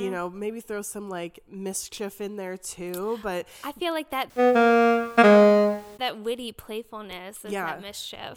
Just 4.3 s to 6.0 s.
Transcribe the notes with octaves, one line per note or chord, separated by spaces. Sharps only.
B3
A#3
A#3
G#3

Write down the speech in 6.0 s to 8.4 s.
that witty playfulness is yeah, that mischief.